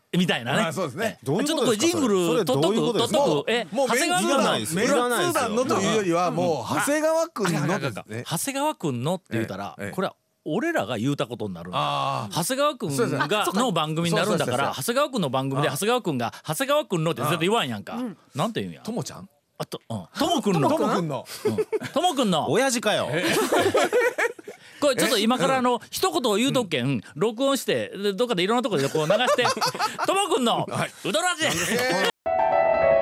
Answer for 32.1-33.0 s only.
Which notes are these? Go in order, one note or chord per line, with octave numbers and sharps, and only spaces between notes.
E5 F#5
G5 A5
D5 E5
D#5
E5
C#5 D#5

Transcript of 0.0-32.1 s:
みたいなね。あそうですね。ちょっことこれジングル取っとく取っとく。えもう長谷川君のメンツー団のというよりはもう長谷川君の長谷川君のって言うたら、これは俺らが言うたことになる長谷川君がの番組になるんだから長谷川君の番組で長谷川君が長谷川君のって絶対言わんやんか、なんて言うんや。ともちゃん？あとうん。とも君の。ともくん。のとも君の。親父かよ。これちょっと今からあの一言を言うとっけん。録音してでどっかでいろんなところでこう流して「とも君のうどらじ」